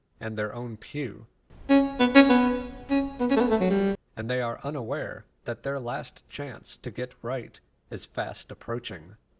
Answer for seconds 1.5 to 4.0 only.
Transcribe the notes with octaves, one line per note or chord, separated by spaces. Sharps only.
C#4
B3
C#4
B3
C#4
B3
C#4
A3
B3
A3
F#3
G3